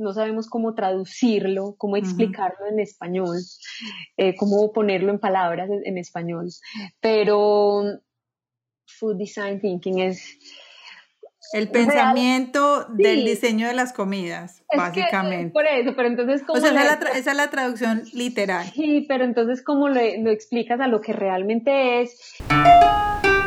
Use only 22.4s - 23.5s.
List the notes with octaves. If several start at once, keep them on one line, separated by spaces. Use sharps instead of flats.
D3
F5
G#4
G4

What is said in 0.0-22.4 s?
no sabemos cómo traducirlo, cómo explicarlo en español, eh, cómo ponerlo en palabras en español. Pero food design thinking es el pensamiento del diseño de las comidas, básicamente. por eso, pero entonces, ¿cómo o sea, esa, es la traducción literal. Sí, pero entonces, ¿cómo lo explicas a lo que realmente es?